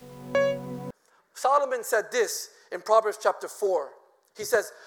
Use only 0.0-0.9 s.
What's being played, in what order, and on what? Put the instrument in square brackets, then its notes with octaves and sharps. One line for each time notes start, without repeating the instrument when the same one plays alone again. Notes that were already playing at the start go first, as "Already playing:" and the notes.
Already playing: [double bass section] C#3 F#3 B3
[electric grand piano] C#5